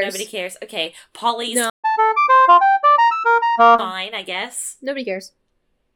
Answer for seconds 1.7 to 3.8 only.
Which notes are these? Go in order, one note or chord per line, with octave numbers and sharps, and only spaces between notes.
A5
A4
D6
C5
F4
G5
D5
A#5
E6
A#4
A#5
A#3